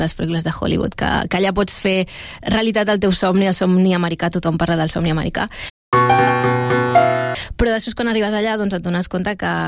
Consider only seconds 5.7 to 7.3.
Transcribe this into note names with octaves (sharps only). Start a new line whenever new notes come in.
B2 C#6
G5
B2
G5
B2
B2
E4 F5